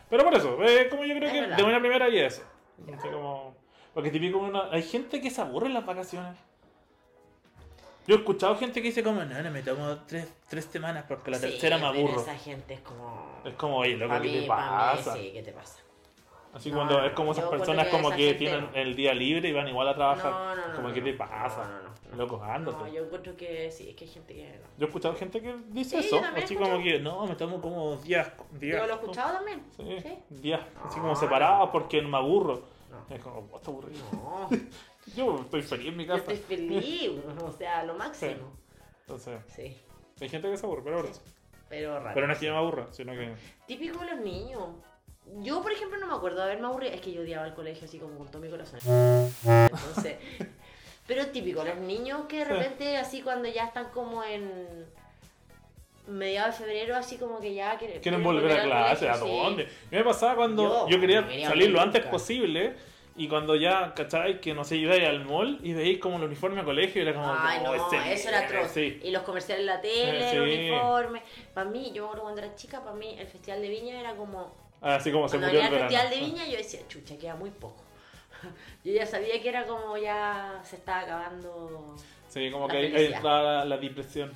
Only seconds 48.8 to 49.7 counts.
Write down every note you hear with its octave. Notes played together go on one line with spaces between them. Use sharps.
B2
A#2